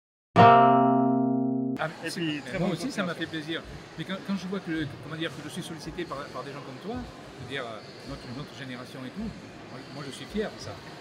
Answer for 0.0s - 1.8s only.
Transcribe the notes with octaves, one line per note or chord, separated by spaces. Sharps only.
C3 A#3 C4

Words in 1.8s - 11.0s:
Ah, et c'est- puis très moi aussi, ça m'a fait plaisir. Mais quand, quand je vois que, comment dire, que je suis sollicité par, par des gens comme toi, c'est-à-dire euh, notre, notre génération et tout, moi, je suis fier de ça.